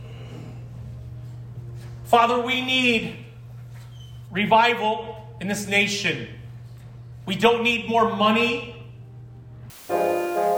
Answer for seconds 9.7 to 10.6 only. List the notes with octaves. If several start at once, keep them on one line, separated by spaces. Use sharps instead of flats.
G2 F3 G#3 F4
F3 G#3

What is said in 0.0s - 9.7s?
Father, we need revival in this nation. We don't need more money.